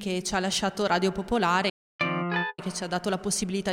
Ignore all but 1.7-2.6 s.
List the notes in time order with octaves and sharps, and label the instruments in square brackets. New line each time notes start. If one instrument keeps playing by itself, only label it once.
[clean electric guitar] D#3 C4 D5 [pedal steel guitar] F3
[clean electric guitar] G#4 B4 A5